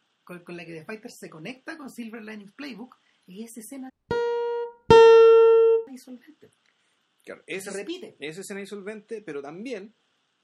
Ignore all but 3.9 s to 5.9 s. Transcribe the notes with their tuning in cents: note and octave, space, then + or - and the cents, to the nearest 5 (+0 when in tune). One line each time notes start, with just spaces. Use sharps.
A#4 +25
A#4 -45